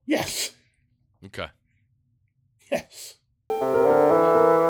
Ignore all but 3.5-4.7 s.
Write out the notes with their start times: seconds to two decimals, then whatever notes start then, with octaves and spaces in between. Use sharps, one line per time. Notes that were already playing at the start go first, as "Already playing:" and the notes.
Already playing: A4 G5
3.61 C3
3.74 A#4
3.81 C5
3.86 D3 A#4
4.10 E3 A4
4.34 A#4